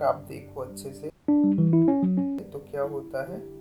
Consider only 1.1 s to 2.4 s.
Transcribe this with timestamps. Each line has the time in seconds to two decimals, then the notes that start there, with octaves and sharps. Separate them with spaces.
1.28 D4
1.44 G3
1.58 E3
1.73 E4
1.88 C#4
2.03 F#3
2.17 C#4